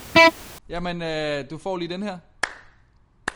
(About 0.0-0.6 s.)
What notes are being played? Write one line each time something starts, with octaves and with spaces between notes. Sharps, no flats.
E4